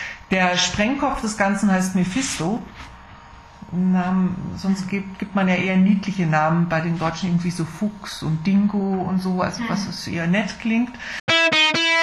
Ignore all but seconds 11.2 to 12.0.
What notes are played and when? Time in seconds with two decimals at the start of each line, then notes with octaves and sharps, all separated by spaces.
11.29 E4
11.53 D#4
11.75 E4